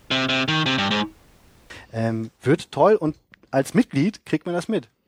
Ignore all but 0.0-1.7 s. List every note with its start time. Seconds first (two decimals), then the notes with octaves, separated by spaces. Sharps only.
0.11 C3
0.29 C3
0.48 D#3
0.66 C3
0.78 G2
0.91 G#2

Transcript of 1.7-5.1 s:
Ähm, wird toll und als Mitglied kriegt man das mit.